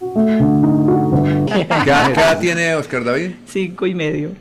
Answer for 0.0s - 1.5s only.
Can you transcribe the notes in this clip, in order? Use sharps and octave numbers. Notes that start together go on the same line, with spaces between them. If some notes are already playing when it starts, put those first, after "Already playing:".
Already playing: F#4
A3
D3
D#4
F#4
G1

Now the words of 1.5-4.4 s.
¿Qué, edad- qué edad tiene Oscar David? Cinco y medio.